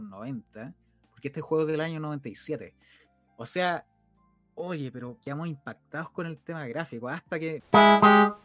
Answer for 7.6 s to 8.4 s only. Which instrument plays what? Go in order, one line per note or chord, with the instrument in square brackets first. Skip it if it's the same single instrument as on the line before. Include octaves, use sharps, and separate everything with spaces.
[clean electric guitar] G#3 [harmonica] E4
[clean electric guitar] G#3 [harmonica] G4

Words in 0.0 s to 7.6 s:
90, porque este juego es del año 97. O sea, oye, pero quedamos impactados con el tema gráfico, hasta que